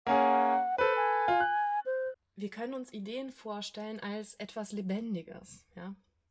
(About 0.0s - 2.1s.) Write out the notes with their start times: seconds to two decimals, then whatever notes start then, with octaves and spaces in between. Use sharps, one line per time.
0.07 A#3 C#4 G#4 F#5
0.78 A4 B4 C5
0.96 G#5
1.28 F4
1.40 F#6
1.86 C5